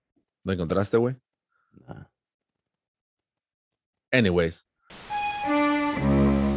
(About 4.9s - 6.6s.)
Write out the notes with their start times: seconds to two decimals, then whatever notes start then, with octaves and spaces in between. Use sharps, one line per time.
5.10 G#5
5.46 D4
5.97 C#2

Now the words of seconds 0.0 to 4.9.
¿Lo encontraste, güey? Anyways,